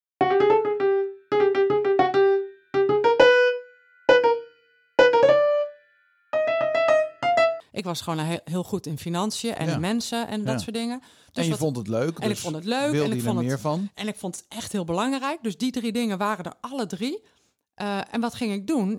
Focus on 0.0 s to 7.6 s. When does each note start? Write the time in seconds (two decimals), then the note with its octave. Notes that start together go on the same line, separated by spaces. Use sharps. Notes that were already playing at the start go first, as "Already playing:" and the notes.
0.21 F#4
0.30 G4
0.40 G#4
0.50 A4
0.65 G#4
0.80 G4
1.32 G#4
1.40 G4
1.55 G4
1.70 G#4
1.84 G4
1.99 F#4
2.14 G4
2.74 G4
2.89 G#4
3.04 A#4
3.20 B4
4.09 B4
4.24 A#4
4.99 B4
5.13 A#4
5.23 C#5
5.29 D5
6.33 D#5
6.47 E5
6.61 D#5
6.75 E5
6.88 D#5
7.23 F5
7.37 E5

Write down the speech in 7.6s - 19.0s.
Ik was gewoon heel, heel goed in financiën en Ja. in mensen en dat soort dingen. Dus en je wat- vond het leuk. en ik dus vond het leuk. En ik vond er het, meer van? En ik vond het echt heel belangrijk. Dus die drie dingen waren er alle drie. Eh, en wat ging ik doen?